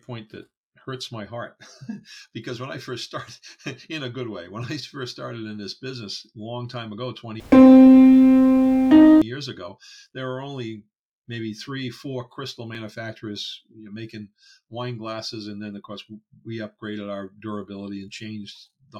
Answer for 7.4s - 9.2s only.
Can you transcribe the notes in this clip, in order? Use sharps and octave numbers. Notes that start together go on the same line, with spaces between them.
C4
D#4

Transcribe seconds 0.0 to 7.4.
point that hurts my heart because when I first started, in a good way, when I first started in this business long time ago, 20